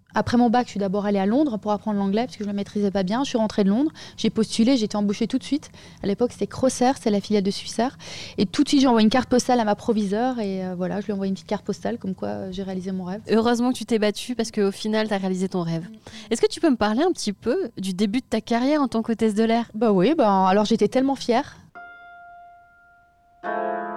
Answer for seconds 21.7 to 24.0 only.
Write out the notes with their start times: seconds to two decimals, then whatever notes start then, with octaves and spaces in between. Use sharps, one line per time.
21.75 F5
23.43 F3 G#3 A3 E4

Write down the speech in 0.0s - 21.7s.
après mon bac, je suis d'abord allée à Londres pour apprendre l'anglais parce que je ne le maîtrisais pas bien. Je suis rentrée de Londres, j'ai postulé, j'ai été embauchée tout de suite. À l'époque, c'était Crosser, c'est la filiale de Suissair. Et tout de suite, j'ai envoyé une carte postale à ma proviseure et euh, voilà, je lui ai envoyé une petite carte postale comme quoi euh, j'ai réalisé mon rêve. Heureusement que tu t'es battue parce qu'au final, tu as réalisé ton rêve. Est-ce que tu peux me parler un petit peu du début de ta carrière en tant qu'hôtesse de l'air? Bah oui, bah, alors j'étais tellement fière.